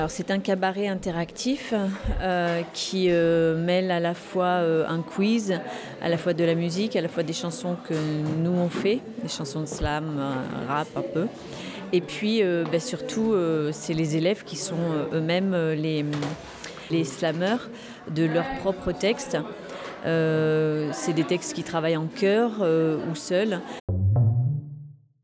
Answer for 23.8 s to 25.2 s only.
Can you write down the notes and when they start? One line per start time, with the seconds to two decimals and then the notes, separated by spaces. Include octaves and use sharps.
23.89 F#2
24.00 G2
24.11 A2
24.16 B2
24.22 A2
24.32 B2
24.46 D3